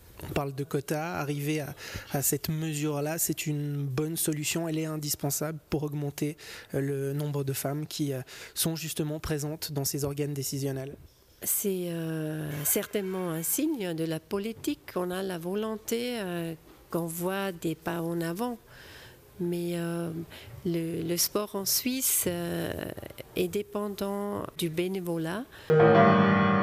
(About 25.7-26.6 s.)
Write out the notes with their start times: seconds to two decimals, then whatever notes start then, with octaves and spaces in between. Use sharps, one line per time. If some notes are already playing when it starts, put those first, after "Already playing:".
Already playing: D#3
25.79 A1
25.95 G2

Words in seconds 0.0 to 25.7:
On parle de quotas, arriver à, à cette mesure-là, c'est une bonne solution, elle est indispensable pour augmenter euh, le nombre de femmes qui sont justement présentes dans ces organes décisionnels. C'est euh, certainement un signe de la politique qu'on a la volonté euh, qu'on voit des pas en avant. Mais euh, le, sport en Suisse est dépendant du bénévolat.